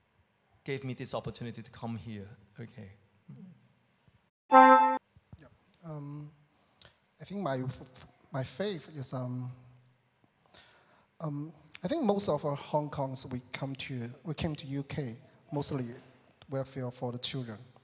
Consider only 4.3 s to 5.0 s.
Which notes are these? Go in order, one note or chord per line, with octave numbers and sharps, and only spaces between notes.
C4 A5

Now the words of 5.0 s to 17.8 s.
Um, I think my my faith is um, um, I think most of our Hong Kongs we come to we came to UK mostly welfare for the children